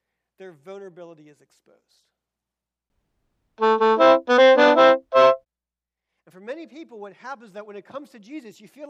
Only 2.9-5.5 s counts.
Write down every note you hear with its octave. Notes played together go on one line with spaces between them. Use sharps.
A3
A3
C4 E4
B3
C4
B3 D4
C4 E4
C5 E5